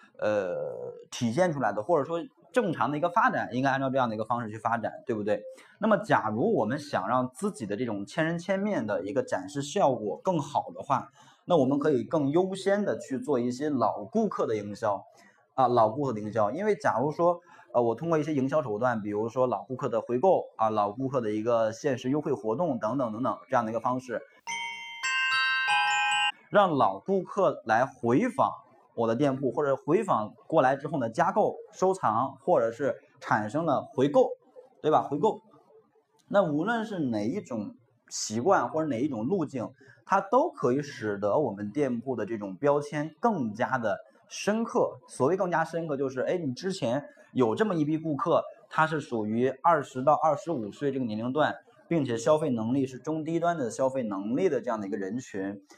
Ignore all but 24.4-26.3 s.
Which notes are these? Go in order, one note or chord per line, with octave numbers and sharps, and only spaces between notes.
A#5 C7 C#7 G7
C6 G6 A#6 C7 E7 F7
C6 E6 G6 A#6 G7
G#5 B5 E7 F#7 G7
A#6 D#7
F7 F#7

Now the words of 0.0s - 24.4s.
呃体现出来的，或者说。正常的一个发展应该按照这样的一个方式去发展，对不对？那么，假如我们想让自己的这种千人千面的一个展示效果更好的话，那我们可以更优先的去做一些老顾客的营销啊，老顾客的营销。因为假如说，呃，我通过一些营销手段，比如说老顾客的回购啊，老顾客的一个限时优惠活动等等等等这样的一个方式，